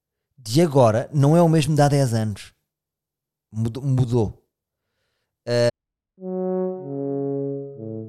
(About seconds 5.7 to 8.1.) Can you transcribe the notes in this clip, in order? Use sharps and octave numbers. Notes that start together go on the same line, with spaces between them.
F#3
C#3
A2